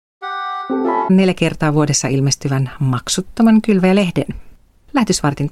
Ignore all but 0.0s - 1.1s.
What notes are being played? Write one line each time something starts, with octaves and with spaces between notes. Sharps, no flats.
G4 F#5
C4 G4 A4
A3 C#4 F4 A4 B5